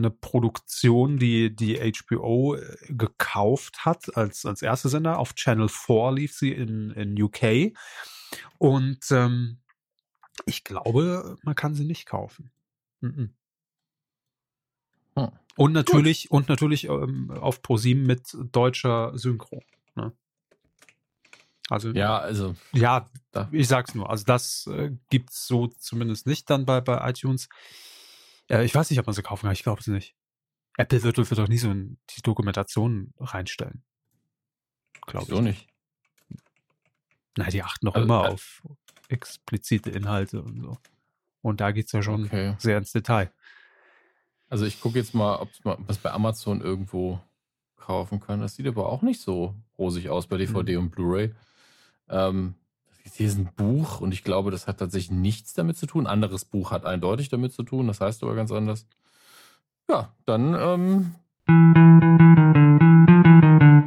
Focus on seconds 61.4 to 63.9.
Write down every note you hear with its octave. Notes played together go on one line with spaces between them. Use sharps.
E3
E3
E3
E3
D#3
D3
E3
F3
E3
D#3
D3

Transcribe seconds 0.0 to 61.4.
eine Produktion, die, die HBO äh, gekauft hat als, als erste Sender. Auf Channel 4 lief sie in, in UK. Und ähm, ich glaube, man kann sie nicht kaufen. Mhm. Hm. Und natürlich, Gut. und natürlich ähm, auf ProSieben mit deutscher Synchro. Ne? Also ja, also ja, ich sag's nur. Also das äh, gibt's so zumindest nicht dann bei bei iTunes. Äh, ich weiß nicht, ob man sie kaufen kann. Ich glaube es nicht. Apple wird, wird doch nie so in die Dokumentation reinstellen. Glaube ich. So nicht. Na, die achten doch also, immer äh, auf explizite Inhalte und so. Und da geht's ja schon okay. sehr ins Detail. Also ich gucke jetzt mal, ob man was bei Amazon irgendwo kaufen kann. Das sieht aber auch nicht so rosig aus bei DVD mhm. und Blu-ray. Ähm, hier ist ein Buch und ich glaube, das hat tatsächlich nichts damit zu tun. Ein anderes Buch hat eindeutig damit zu tun, das heißt aber ganz anders. Ja, dann ähm,